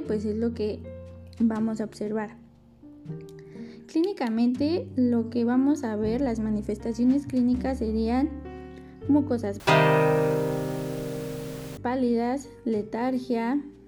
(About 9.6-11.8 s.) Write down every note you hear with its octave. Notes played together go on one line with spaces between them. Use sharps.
C3 D#3 G3 A#3 D#5 C6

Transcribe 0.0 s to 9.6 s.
pues es lo que vamos a observar. Clínicamente, lo que vamos a ver, las manifestaciones clínicas serían mucosas